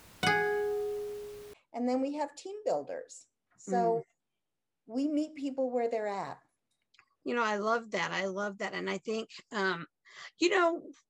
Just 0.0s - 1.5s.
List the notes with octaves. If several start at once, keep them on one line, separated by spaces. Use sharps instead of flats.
G#4 F#5